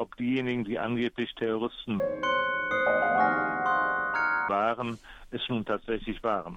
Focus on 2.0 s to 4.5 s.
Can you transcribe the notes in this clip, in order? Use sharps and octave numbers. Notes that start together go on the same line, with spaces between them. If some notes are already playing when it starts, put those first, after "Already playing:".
Already playing: C5 C#5
C6 F#6 C#7
C5 D#6 F#6 C7
D#5
F5
F#5
G#5 C#6 F6 A#6
C6 D#6 F#6
A#5 F6 G#6 C#7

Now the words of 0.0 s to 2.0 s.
ob diejenigen, die angeblich Terroristen